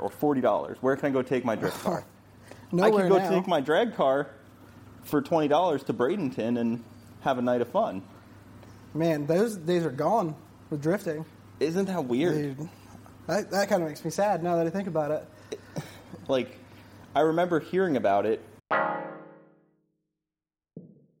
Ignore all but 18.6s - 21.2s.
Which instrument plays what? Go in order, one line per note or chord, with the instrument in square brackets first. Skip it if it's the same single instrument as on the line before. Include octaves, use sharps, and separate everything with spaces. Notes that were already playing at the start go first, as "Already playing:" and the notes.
[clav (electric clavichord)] D#3 F3 G#3 C#4